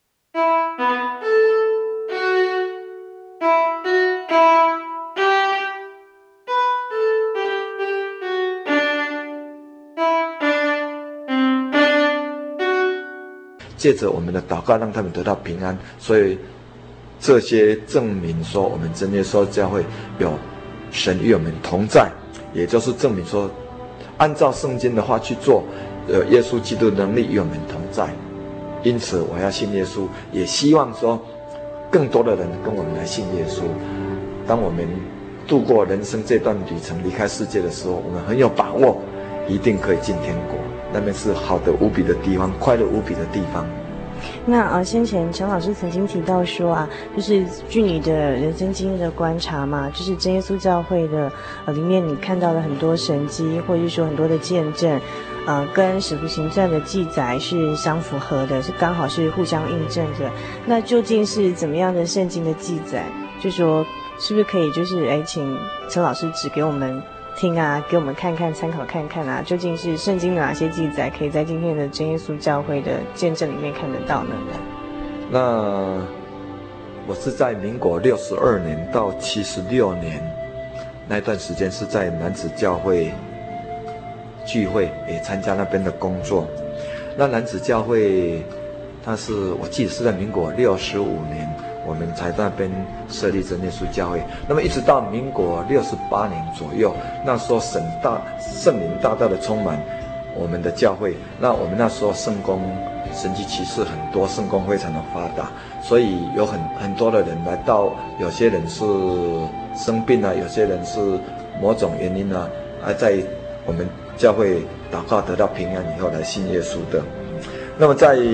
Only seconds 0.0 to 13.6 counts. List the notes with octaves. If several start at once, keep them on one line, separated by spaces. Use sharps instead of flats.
E4
B3
A4
F#4
E4
F#4
E4
G4
B4
A4
G4
G4
F#4
D4
E4
D4
C4
D4
F#4